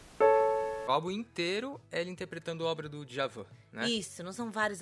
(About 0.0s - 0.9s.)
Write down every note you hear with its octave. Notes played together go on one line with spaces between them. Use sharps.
A4 C#5